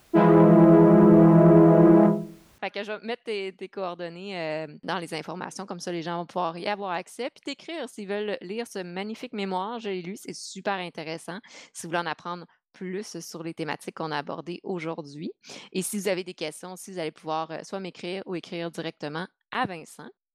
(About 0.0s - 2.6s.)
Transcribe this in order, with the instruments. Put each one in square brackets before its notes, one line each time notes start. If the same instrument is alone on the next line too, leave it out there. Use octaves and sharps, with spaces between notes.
[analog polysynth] E3 F3 G#3 E4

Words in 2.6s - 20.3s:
Fait que je vais mettre tes, tes coordonnées euh, dans les informations, comme ça les gens vont pouvoir y avoir accès. Puis t'écrire s'ils veulent lire ce magnifique mémoire. Je l'ai lu, c'est super intéressant. Si vous voulez en apprendre plus sur les thématiques qu'on a abordées aujourd'hui. Et si vous avez des questions, si vous allez pouvoir soit m'écrire ou écrire directement à Vincent.